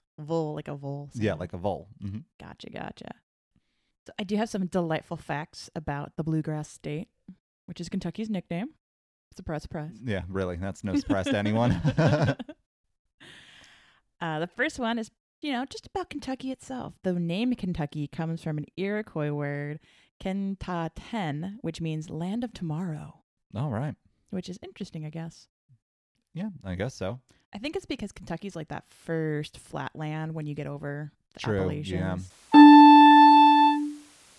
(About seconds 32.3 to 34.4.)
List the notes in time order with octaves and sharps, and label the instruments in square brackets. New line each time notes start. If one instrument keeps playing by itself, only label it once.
[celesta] D4 [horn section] A5